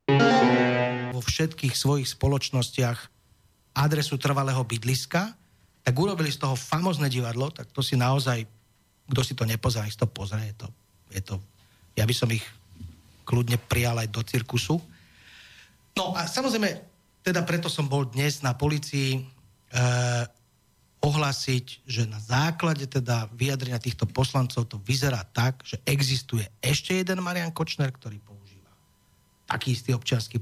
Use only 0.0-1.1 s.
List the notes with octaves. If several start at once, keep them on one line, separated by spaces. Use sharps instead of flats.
C#3
A#3
C4
B2